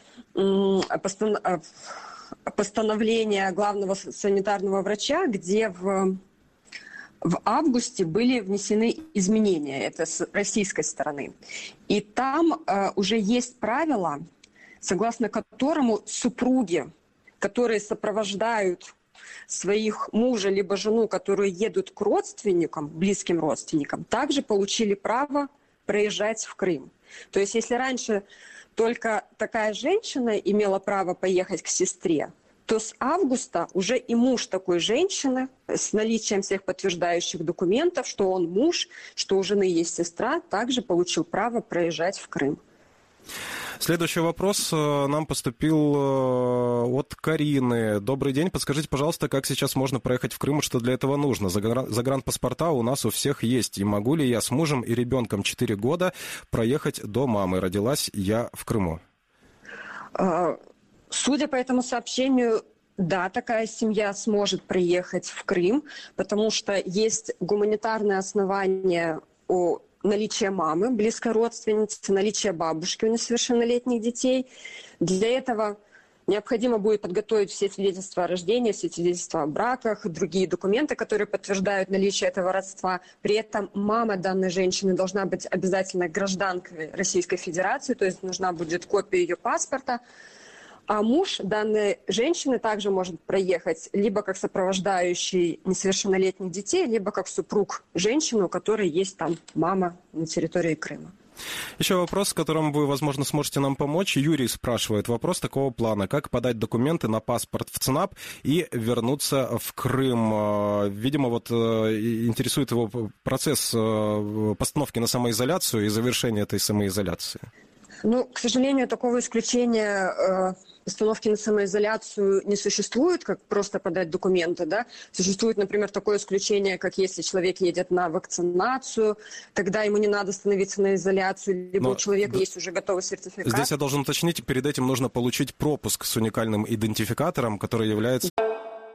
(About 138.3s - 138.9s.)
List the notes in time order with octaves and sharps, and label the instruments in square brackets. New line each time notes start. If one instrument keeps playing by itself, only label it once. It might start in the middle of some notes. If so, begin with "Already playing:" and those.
[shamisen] A3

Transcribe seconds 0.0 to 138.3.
э, постановление главного санитарного врача, где в, в августе были внесены изменения, это с российской стороны. И там э, уже есть правила, согласно которому супруги, которые сопровождают своих мужа либо жену, которые едут к родственникам, близким родственникам, также получили право проезжать в Крым. То есть если раньше только такая женщина имела право поехать к сестре, то с августа уже и муж такой женщины с наличием всех подтверждающих документов, что он муж, что у жены есть сестра, также получил право проезжать в Крым. Следующий вопрос э, нам поступил э, от Карины. Добрый день. Подскажите, пожалуйста, как сейчас можно проехать в Крым что для этого нужно? Загранпаспорта у нас у всех есть. И могу ли я с мужем и ребенком 4 года проехать до мамы? Родилась я в Крыму. А, судя по этому сообщению, да, такая семья сможет приехать в Крым, потому что есть гуманитарное основание о наличие мамы, близкой родственницы, наличие бабушки у несовершеннолетних детей. Для этого необходимо будет подготовить все свидетельства о рождении, все свидетельства о браках, другие документы, которые подтверждают наличие этого родства. При этом мама данной женщины должна быть обязательно гражданкой Российской Федерации, то есть нужна будет копия ее паспорта, а муж данной женщины также может проехать либо как сопровождающий несовершеннолетних детей, либо как супруг женщины, у которой есть там мама на территории Крыма. Еще вопрос, с которым вы, возможно, сможете нам помочь. Юрий спрашивает вопрос такого плана. Как подать документы на паспорт в ЦНАП и вернуться в Крым? А, видимо, вот э, интересует его процесс э, постановки на самоизоляцию и завершения этой самоизоляции. Ну, к сожалению, такого исключения постановки на самоизоляцию не существует, как просто подать документы, да. Существует, например, такое исключение, как если человек едет на вакцинацию, тогда ему не надо становиться на изоляцию, либо Но, у человека да, есть уже готовый сертификат. Здесь я должен уточнить, перед этим нужно получить пропуск с уникальным идентификатором, который является...